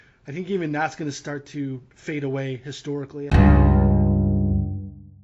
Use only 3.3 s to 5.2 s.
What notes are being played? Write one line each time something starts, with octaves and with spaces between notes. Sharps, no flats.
C#2 G2